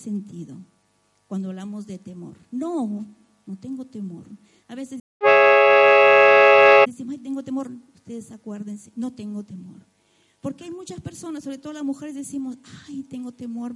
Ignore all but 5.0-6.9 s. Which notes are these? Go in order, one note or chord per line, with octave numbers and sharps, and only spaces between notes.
G#4 C#5 E5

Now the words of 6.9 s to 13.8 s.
decimos, ay, tengo temor. Ustedes acuérdense, no tengo temor. Porque hay muchas personas, sobre todo las mujeres, decimos, ay, tengo temor